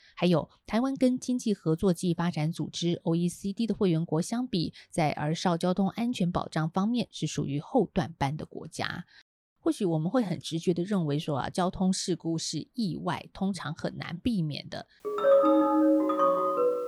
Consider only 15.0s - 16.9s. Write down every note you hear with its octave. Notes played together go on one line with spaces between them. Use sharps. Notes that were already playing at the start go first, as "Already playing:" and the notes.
G#4
E6
C#5
D#6
D#4 E6
D#4
C#5
F#4
D#6
C#5 C#6
F#4
B4